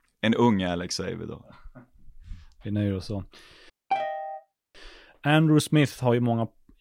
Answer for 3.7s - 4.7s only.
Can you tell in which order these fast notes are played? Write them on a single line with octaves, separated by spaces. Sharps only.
G5 E5 D#5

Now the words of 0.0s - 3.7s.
en ung Alex säger vi då. Vi nöjer oss så.